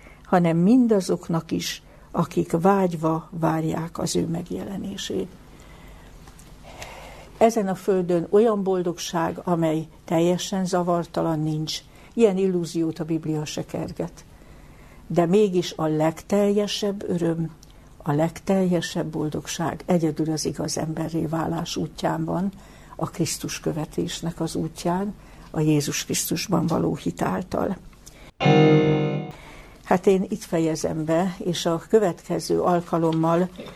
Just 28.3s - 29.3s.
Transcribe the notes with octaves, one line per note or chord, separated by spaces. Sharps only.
D3 D#3 G3 C4 F4